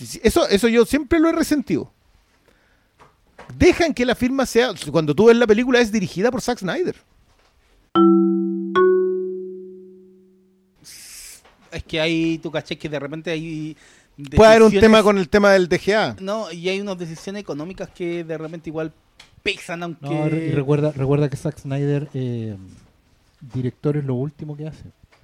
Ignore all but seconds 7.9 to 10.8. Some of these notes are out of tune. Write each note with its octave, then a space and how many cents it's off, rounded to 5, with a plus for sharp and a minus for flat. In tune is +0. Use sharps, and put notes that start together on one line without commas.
G3 -40 E4 +25
F#4 +0 C#6 -10